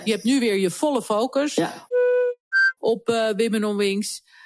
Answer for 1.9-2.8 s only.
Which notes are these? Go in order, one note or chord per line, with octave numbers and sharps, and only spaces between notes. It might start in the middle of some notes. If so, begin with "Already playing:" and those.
B4
F6 G6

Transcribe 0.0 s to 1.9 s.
Je hebt nu weer je volle focus ja.